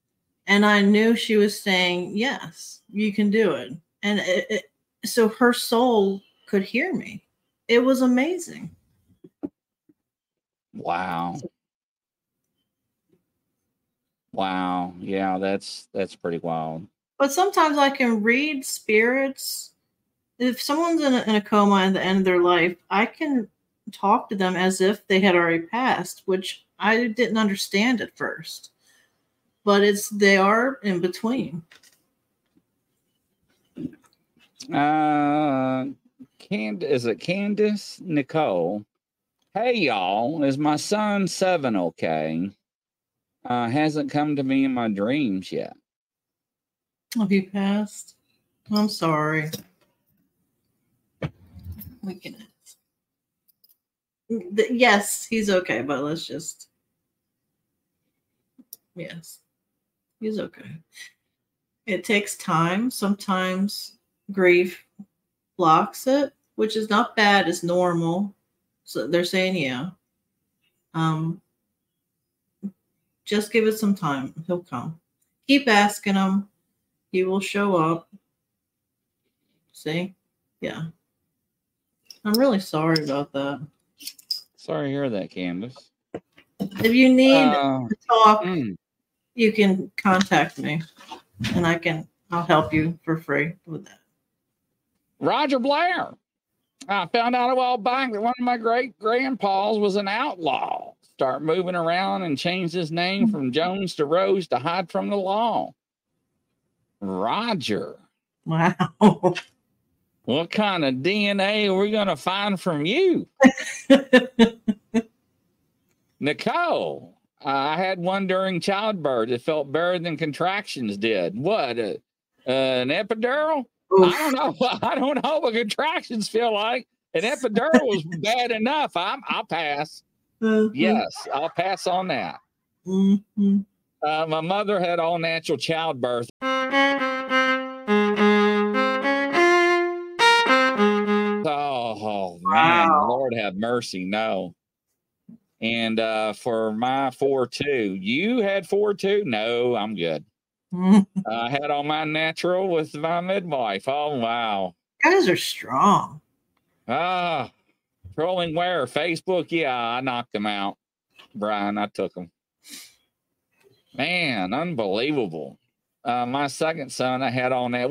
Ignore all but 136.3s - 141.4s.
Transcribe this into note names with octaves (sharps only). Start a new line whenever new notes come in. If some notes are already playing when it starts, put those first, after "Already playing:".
C4
C#4
C4
C4
G#3
G#3
C4
C#4
F4
A#4
C4
G#3
G#3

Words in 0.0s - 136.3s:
And I knew she was saying, Yes, you can do it. And it, it, so her soul could hear me. It was amazing. Wow. Wow. Yeah, that's that's pretty wild. But sometimes I can read spirits. If someone's in a, in a coma at the end of their life, I can talk to them as if they had already passed, which I didn't understand at first. But it's they are in between. Uh Cand is it Candace Nicole? Hey y'all, is my son seven okay? Uh hasn't come to me in my dreams yet. Have you passed? I'm sorry. We can. Yes, he's okay, but let's just. Yes, he's okay. It takes time. Sometimes grief blocks it, which is not bad. It's normal. So they're saying, yeah. Um, just give it some time. He'll come. Keep asking him. He will show up. See? Yeah. I'm really sorry about that. Sorry to hear that, Candace. If you need Uh, to talk, mm, you can contact me and I can I'll help you for free with that. Roger Blair. I found out a while back that one of my great grandpas was an outlaw. Start moving around and changed his name from Jones to Rose to hide from the law. Roger. Wow. What kind of DNA are we going to find from you? Nicole, uh, I had one during childbirth. It felt better than contractions did. What? Uh, uh, an epidural? I don't know. I don't know what contractions feel like. An epidural was bad enough. I'm, I'll pass. Mhm. Yes, I'll pass on that. Mhm. Uh, my mother had all natural childbirth.